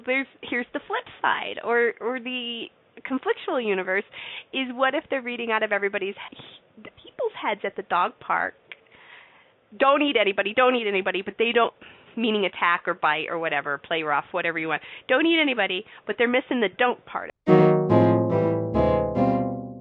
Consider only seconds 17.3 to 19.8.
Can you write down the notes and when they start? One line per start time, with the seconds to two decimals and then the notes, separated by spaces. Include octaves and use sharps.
17.47 D#3 F#3 A#3 D#4
17.89 A2 F3 G#3 C4
18.31 A2 E3 G3
18.74 D2 C3 E3 G#3 C4
19.16 B2 G3 C4 F4